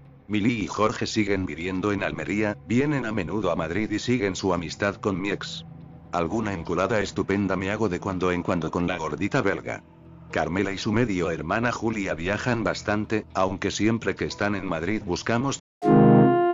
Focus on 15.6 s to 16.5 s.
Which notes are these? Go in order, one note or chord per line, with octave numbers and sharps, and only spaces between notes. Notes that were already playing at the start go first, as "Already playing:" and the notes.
C3 D#3 G#3 F4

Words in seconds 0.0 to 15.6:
Mili y Jorge siguen viviendo en Almería, vienen a menudo a Madrid y siguen su amistad con mi ex. Alguna enculada estupenda me hago de cuando en cuando con la gordita belga. Carmela y su medio hermana Julia viajan bastante, aunque siempre que están en Madrid buscamos